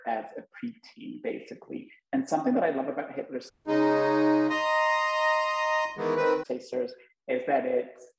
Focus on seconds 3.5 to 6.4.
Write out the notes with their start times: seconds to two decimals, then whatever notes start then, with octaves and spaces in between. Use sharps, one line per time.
3.67 C#3 G#3 D#4
4.50 D#5 A#5 C6
5.98 D#3 E3 G#3 B3
6.17 D#3 C4 B4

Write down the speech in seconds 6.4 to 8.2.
Tasters is that it's